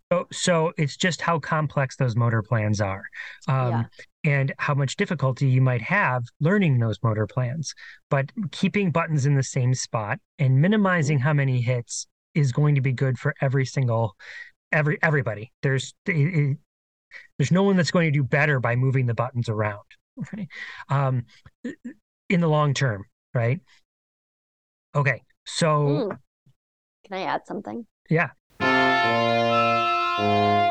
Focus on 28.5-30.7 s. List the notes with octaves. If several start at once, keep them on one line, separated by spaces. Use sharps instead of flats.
C3 F4 A4
A#2
E6
G#2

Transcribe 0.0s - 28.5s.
So, so it's just how complex those motor plans are. Um, Yeah. And how much difficulty you might have learning those motor plans. But keeping buttons in the same spot and minimizing how many hits is going to be good for every single every everybody. There's it, it- there's no one that's going to do better by moving the buttons around. Right? Um, in the long term, right? Okay, so Mm. can i add something yeah,